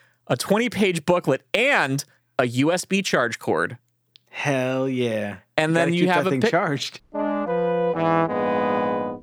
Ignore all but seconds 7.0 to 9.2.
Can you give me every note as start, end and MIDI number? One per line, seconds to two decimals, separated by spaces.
7.14 7.42 56
7.14 7.42 62
7.46 7.93 53
7.46 7.93 71
7.94 8.23 40
7.94 8.23 44
7.94 8.23 52
8.28 9.14 34
8.28 9.14 44
8.28 9.14 56
8.28 9.14 59
8.28 9.14 71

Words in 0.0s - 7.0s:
a 20 page booklet, and a USB charge cord. Hell yeah. And then you have a thing pic- charged.